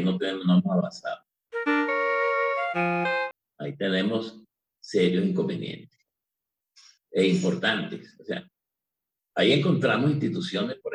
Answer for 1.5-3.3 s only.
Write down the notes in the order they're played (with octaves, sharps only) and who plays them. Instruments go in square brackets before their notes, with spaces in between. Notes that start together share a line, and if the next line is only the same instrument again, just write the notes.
[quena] A#4
[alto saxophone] D4 [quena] A#4
[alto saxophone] C#5
[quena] F5
[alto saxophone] F3 [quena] G#5
[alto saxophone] C5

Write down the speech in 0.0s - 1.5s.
no, tenemos, no hemos avanzado.